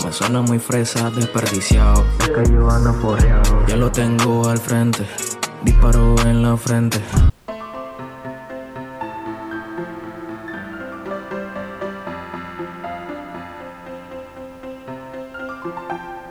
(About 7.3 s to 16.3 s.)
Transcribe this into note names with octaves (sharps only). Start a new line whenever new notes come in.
A3 C6
D6
C4 C6
C3
C3
C4
C3
A2 A5
A2
A2 G6
F3
A2
A2
A6
G2 G6
F6
C4
D6
G3
D5
G3 C5
G2 D5
G3 D5
F2
F2
F3
F2 F5
D4
F2
C4
C4
C4
C4
C4
C3
C4
C4 F6
D6
F3 C6
A5
F3 G5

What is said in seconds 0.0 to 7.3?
Me suena muy fresa, desperdiciado. Es que yo ando forreado. Ya lo tengo al frente. Disparo en la frente.